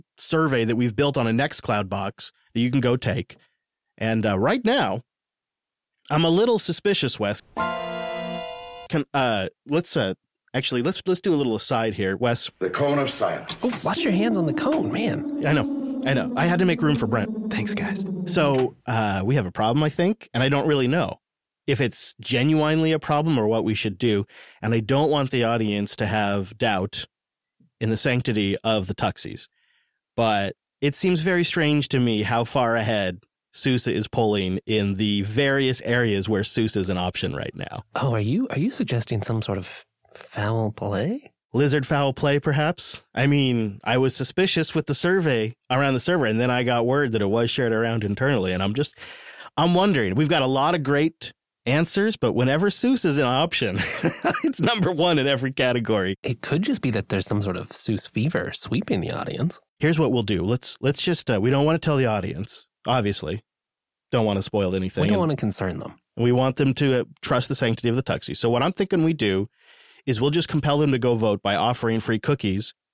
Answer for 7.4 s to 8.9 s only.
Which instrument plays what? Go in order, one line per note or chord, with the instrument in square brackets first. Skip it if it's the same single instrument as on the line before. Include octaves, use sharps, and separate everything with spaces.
[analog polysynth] F3 A#3 [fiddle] B4 F5 [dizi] E5 [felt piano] A5 C6 F6